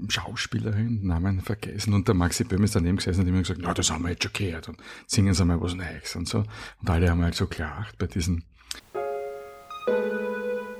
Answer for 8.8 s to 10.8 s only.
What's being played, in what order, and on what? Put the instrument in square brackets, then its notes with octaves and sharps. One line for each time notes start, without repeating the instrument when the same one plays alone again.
[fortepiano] G#4 C#5 F5
[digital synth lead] D#6
[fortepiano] G#3 A3 [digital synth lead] B4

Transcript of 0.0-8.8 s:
Schauspielerin, Namen vergessen. Und der Maxi Böhm ist daneben gesessen und hat immer gesagt, na, das haben wir jetzt schon gehört und singen Sie mal was Neues und so. Und alle haben halt so gelacht bei diesen